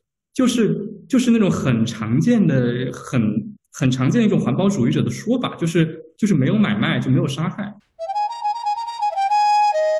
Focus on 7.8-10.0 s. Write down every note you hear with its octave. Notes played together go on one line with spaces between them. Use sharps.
E5
G5
G#5
A#5
G#5
A#5
G#5
A#5
A#5
G#5
E5
G5
G#5
D#5